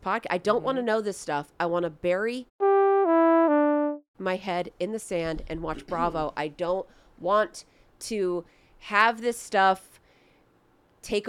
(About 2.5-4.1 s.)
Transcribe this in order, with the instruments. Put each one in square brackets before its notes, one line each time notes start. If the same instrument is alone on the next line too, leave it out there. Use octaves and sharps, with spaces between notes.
[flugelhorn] G4
E4
D4